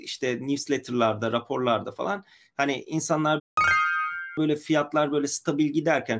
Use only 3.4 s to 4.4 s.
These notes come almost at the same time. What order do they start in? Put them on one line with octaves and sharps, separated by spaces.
D#6 C#7 F6 G6 C7